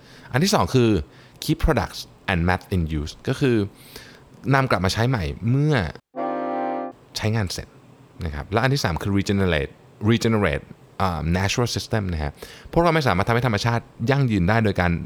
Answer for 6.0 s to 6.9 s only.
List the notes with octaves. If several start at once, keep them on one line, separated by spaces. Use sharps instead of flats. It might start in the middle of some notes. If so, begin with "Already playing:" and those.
D#3 C4 D4 F4 G4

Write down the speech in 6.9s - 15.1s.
ใช้งานเสร็จ นะครับและอันที่ 3 คือ regenerate regenerate uh, natural system นะฮะ พวกเราไม่สามารถทำให้ธรรมชาติยั่งยืนได้โดยการ